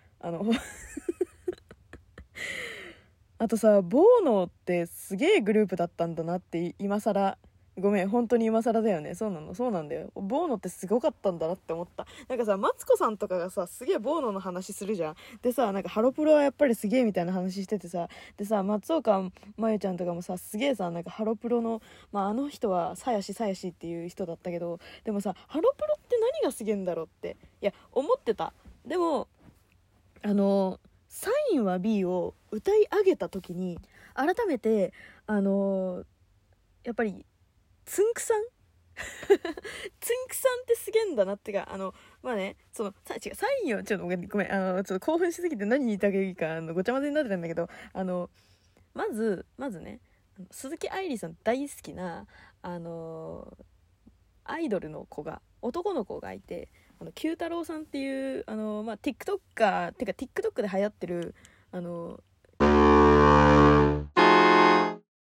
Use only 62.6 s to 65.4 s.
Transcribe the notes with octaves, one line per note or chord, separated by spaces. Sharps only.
D2
F3 A3 D#4 F4 F#4 G#4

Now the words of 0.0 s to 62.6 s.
あのあとさ、ボーノってすげえグループだったんだなって今更、ごめん、本当に今更だよね。そうなの、そうなんだよ。ボーノってすごかったんだなって思った。なんかさ、マツコさんとかがさ、すげえボーノの話するじゃん。でさ、なんかハロプロはやっぱりすげえみたいな話しててさ、でさ、松岡真優ちゃんとかもさ、すげえさ、なんかハロプロの、まああの人はさやしさやしっていう人だったけど、でもさ、ハロプロって何がすげえんだろうって、いや、思ってた。でも、あの サインは B を歌い上げた時に、改めて、あのー、やっぱり、つんくさん？つんくさんってすげえんだなってか、あの、まあね、その、さ、違う、サインを、ちょっとごめん、あの、ちょっと興奮しすぎて何言いたらいか、あの、ごちゃ混ぜになってたんだけど、あの、まず、まずね、鈴木愛理さん大好きな、あのアイドルの子が、男の子がいて、あの、九太郎さんっていう、あの、まあ、TikToker、てか TikTok で流行ってる、あの、